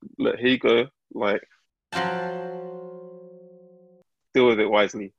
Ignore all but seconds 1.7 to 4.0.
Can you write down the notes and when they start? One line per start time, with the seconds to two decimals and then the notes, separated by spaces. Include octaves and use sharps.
1.92 F3 F#3 F4 G5 A5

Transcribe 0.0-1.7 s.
look, here you go, like,